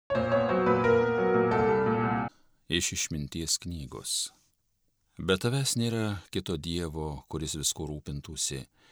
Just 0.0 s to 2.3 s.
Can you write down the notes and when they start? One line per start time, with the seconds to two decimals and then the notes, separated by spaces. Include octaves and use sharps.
0.10 C#5
0.15 A#2 C5
0.32 B3 C#5
0.49 F#3 C5
0.66 A#2 B4
0.83 A#2 A#4
1.01 B3
1.18 F#3
1.34 A#2
1.51 C2 A4
1.68 G3
1.86 A#2
2.03 C2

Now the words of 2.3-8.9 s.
iš išminties knygos. Be tavęs nėra kito Dievo, kuris visko rūpintųsi